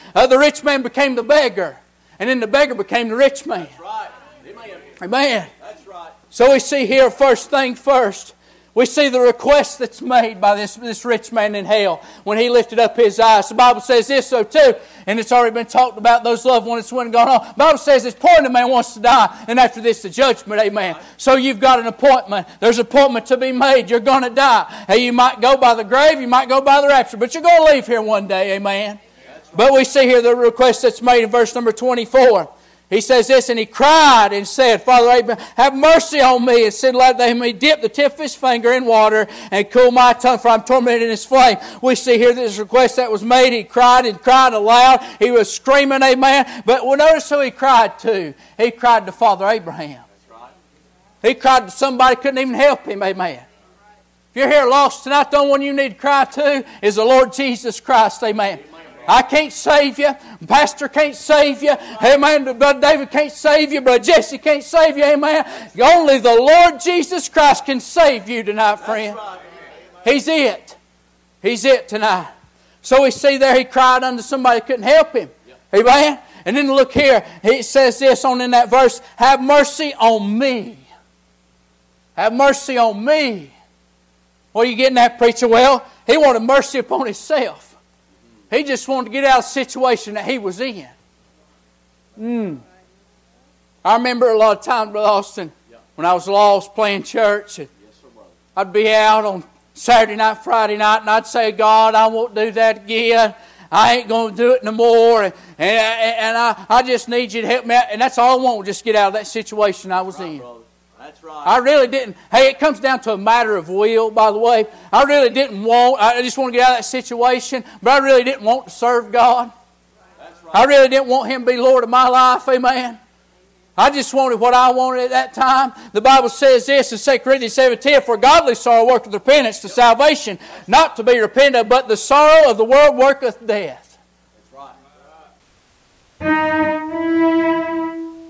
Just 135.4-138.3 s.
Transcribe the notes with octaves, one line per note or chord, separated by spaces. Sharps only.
D#4
E4